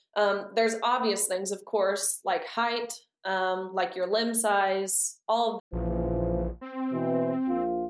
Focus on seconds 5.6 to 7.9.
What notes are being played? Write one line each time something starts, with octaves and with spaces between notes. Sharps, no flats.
A#1 C#3 E3 F3
C4
B2 E3
A#1 F4